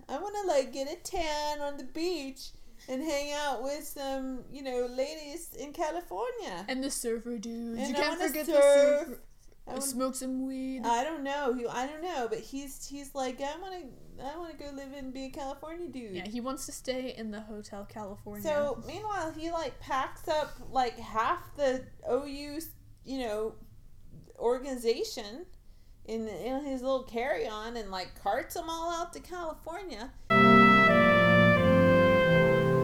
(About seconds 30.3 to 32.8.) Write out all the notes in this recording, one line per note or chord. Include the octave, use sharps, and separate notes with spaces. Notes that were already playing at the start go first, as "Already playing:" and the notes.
Already playing: C3 G3 A#3 E5
A2 F3 A#3 D5
G2 F3 A3 C4 C5
C3 E3 A3 C4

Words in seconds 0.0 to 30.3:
I want to like get a tan on the beach and hang out with some, you know, ladies in California. And the surfer dudes. And you I can't forget surf. the surfer. I, wanna- Smoke some weed. I don't know. He, I don't know, but he's he's like I want to I want to go live and be a California dude. yeah, he wants to stay in the Hotel California. So meanwhile, he like packs up like half the OU, you know, organization in in his little carry on and like carts them all out to California.